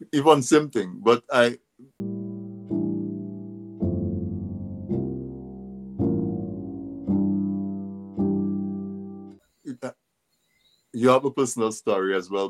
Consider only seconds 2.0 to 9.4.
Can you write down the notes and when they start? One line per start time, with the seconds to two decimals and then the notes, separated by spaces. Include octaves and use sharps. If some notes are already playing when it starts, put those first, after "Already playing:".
Already playing: A2 G3 A#3 E4
2.70 A2 E3 G3 D4
3.80 G1 F2 E3 A3
4.89 C2 C3 G3 A#3 F4
5.99 A1 G2 E3 A#3 F4
7.07 G2 E3 G3 D4 G4
8.17 G2 E3 G3 D4 G4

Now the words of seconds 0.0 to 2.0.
Yvonne, same thing, but I,